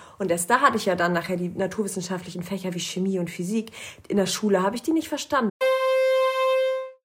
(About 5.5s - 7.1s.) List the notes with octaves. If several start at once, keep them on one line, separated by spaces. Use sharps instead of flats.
C5